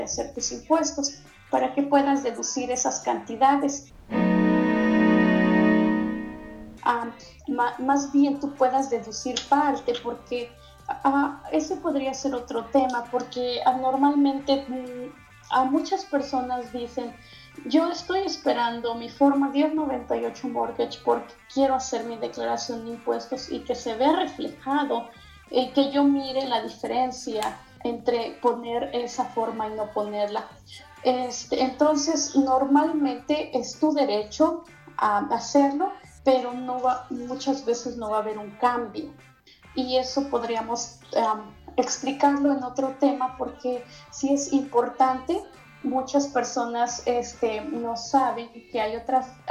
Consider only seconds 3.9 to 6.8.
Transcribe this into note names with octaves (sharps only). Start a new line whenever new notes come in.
F#3 A3 B3 D#4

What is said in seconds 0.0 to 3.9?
hacer tus impuestos para que puedas deducir esas cantidades.